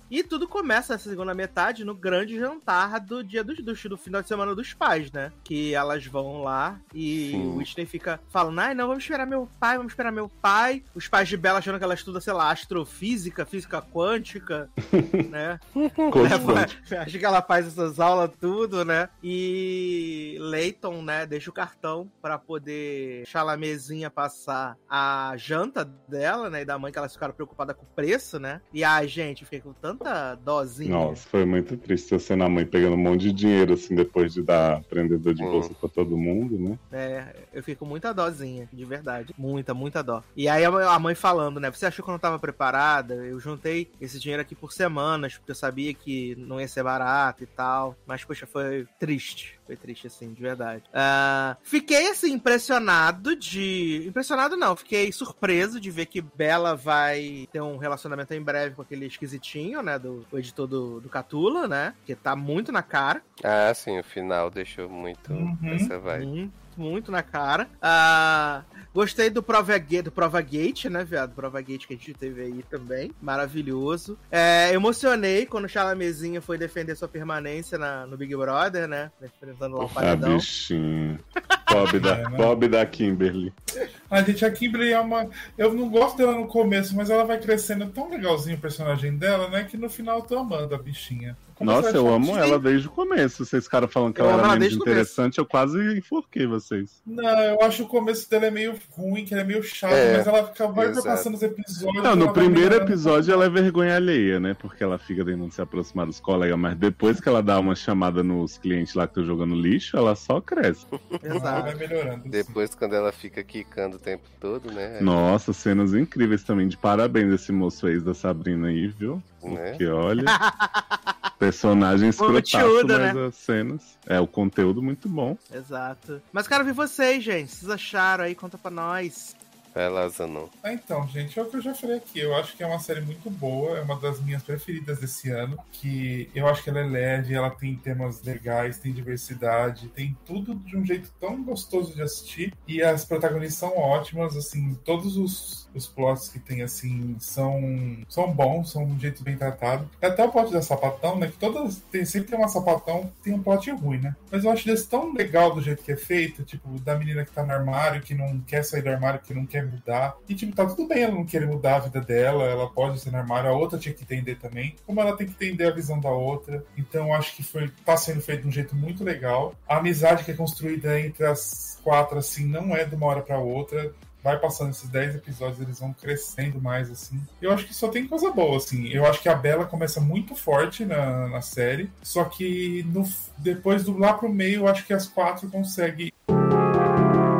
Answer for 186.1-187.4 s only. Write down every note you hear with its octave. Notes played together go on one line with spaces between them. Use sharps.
C#3 F3 G#3 G4 A4
F#4 G#4
F4 G4
G4
C#3 F3 G#3 E4 F#4
E4 F#4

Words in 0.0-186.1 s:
E tudo começa essa segunda metade no grande jantar do dia dos, do, do final de semana dos pais, né? Que elas vão lá e Sim. o Whitney fica falando: ai, não, vamos esperar meu pai, vamos esperar meu pai. Os pais de Bella achando que ela estuda, sei lá, astrofísica, física quântica, né? É. Acho que ela faz essas aulas tudo, né? E Leighton, né, deixa o cartão pra poder Chalamezinha passar a janta dela, né, e da mãe que elas ficaram preocupadas com o preço, né? E a gente fiquei com tanta dozinha. Nossa, foi muito triste eu sendo a mãe pegando um monte de dinheiro, assim, depois de dar prendedor de Hum. bolsa pra todo mundo, né? É, eu fico com muita dozinha, de verdade. Muita, muita dó. E aí a mãe- falando, né? Você achou que eu não tava preparada? Eu juntei esse dinheiro aqui por semanas, porque eu sabia que não ia ser barato e tal. Mas, poxa, foi triste. Foi triste, assim, de verdade. Ah, fiquei, assim, impressionado de. Impressionado não, fiquei surpreso de ver que Bella vai ter um relacionamento em breve com aquele esquisitinho, né? Do o editor do, do Catula, né? Que tá muito na cara. Ah, sim, o final deixou muito Uhum. Essa vibe. Muito, muito na cara. Ah, gostei do Prova, Ga- do Prova Gate, né, viado? Prova Gate que a gente teve aí também. Maravilhoso. É, emocionei quando o Chalamezinho foi defender sua permanência na- no Big Brother, né? Enfrentando lá o A paredão. bichinha. Bob da, É, né? Bob da Kimberly. A gente, a Kimberly é uma. Eu não gosto dela no começo, mas ela vai crescendo tão legalzinho o personagem dela, né? Que no final eu tô amando a bichinha. Nossa, eu amo ela. desde o começo. Vocês ficaram falando que Eu ela era menos interessante, eu quase enforquei vocês. Não, eu acho o começo dela é meio ruim, que ela é meio chata, É, mas ela fica, vai exato. passando os episódios. Não, no vai primeiro melhorando. episódio ela é vergonha alheia, né? Porque ela fica tentando se aproximar dos colegas, mas depois que ela dá uma chamada nos clientes lá que estão jogando lixo, ela só cresce. Ela vai Exato. melhorando. Depois, quando ela fica quicando o tempo todo, né? Nossa, cenas incríveis também. De parabéns esse moço ex da Sabrina aí, viu? Né? Porque olha. personagem escrotaço, Conteúdo, mas né? as cenas. É, o conteúdo muito bom. Exato. Mas quero ver vocês, gente. Vocês acharam aí? Conta pra nós. Vai lá, Zanon. Ah, então, gente, é o que eu já falei aqui. Eu acho que é uma série muito boa, é uma das minhas preferidas desse ano. Que eu acho que ela é leve, ela tem temas legais, tem diversidade, tem tudo de um jeito tão gostoso de assistir. E as protagonistas são ótimas, assim, todos os. Os plots que tem, assim, são, são bons, são de um jeito bem tratado. Até o plot da sapatão, né? Que todas. Tem, sempre tem uma sapatão, tem um plot ruim, né? Mas eu acho desse tão legal do jeito que é feito, tipo, da menina que tá no armário, que não quer sair do armário, que não quer mudar. E, tipo, tá tudo bem ela não querer mudar a vida dela, ela pode ser no armário, a outra tinha que entender também, como ela tem que entender a visão da outra. Então, acho que foi, tá sendo feito de um jeito muito legal. A amizade que é construída entre as quatro, assim, não é de uma hora pra outra vai passando esses 10 episódios, eles vão crescendo mais, assim. Eu acho que só tem coisa boa, assim. Eu acho que a Bela começa muito forte na, na série, só que no, depois do lá pro meio, eu acho que as quatro conseguem.